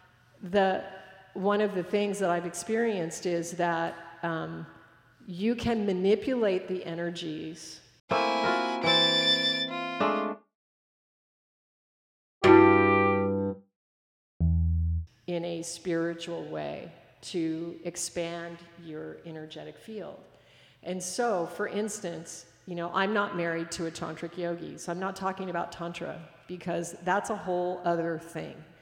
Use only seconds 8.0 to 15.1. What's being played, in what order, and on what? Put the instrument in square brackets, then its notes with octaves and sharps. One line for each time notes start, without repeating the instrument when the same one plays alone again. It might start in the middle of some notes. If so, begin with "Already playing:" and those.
[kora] A3 A#3 C4 [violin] E4 G#5
[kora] F4 F#4 A#4
[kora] E3 C4 [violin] A6 D7
[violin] F4
[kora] G#3 A3 D4
[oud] G2 [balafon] E4 F#4 [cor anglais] G4
[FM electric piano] E2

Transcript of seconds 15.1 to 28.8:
in a spiritual way to expand your energetic field. And so, for instance, you know, I'm not married to a tantric yogi, so I'm not talking about tantra because that's a whole other thing.